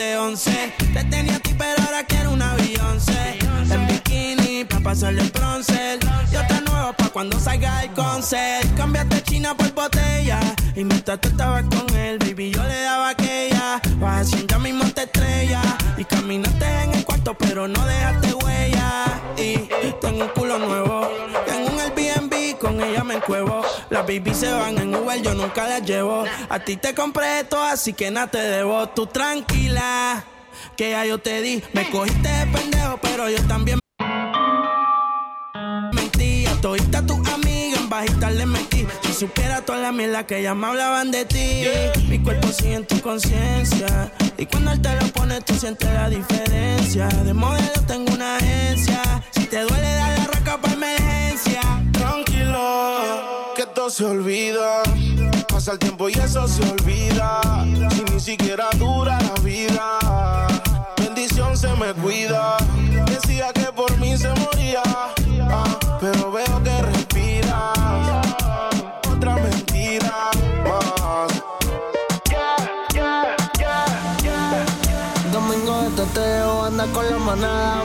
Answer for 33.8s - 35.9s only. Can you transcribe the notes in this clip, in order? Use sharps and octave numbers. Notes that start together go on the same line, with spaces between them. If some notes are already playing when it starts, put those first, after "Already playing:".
A3 B4 C#5 F5 F#5
C4 C#4 D#5 C6 D6
G#5 D6 E6
G#3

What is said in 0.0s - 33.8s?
de 11. Te tenía a ti, pero ahora quiero una Beyoncé. En bikini, pa' pasarle el bronce. Yo cuando salga el concert. Cambiaste China por botella. Y mientras tú estabas con él, baby, yo le daba aquella. Vas haciendo mismo te estrella. Y caminaste en el cuarto, pero no dejaste huella. Y tengo un culo nuevo. Tengo un Airbnb, con ella me encuevo. Las baby se van en Uber, yo nunca las llevo. A ti te compré esto, así que nada te debo. Tú tranquila. Que ya yo te di. Me cogiste de pendejo, pero yo también